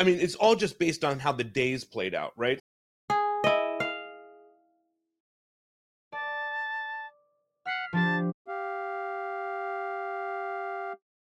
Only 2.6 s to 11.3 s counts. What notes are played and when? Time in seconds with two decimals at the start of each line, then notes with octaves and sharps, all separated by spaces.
3.10 G#4
3.44 E4 D#5
3.80 F5
6.12 D5 A5
7.66 F#5 F6 B6 C7
7.93 F3 D4 G4 A5
8.48 G4 F5